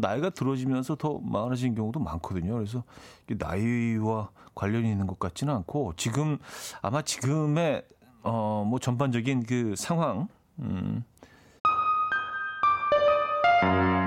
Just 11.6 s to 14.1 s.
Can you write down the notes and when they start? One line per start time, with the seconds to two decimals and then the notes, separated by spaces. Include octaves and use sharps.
11.65 D#6
12.12 G6
12.63 D6
12.92 D5
13.08 D#6
13.44 F5
13.62 F#2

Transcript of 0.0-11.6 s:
나이가 들어지면서 더 많아진 경우도 많거든요. 그래서 나이와 관련이 있는 것 같지는 않고 지금 아마 지금의 어뭐 전반적인 그 상황 음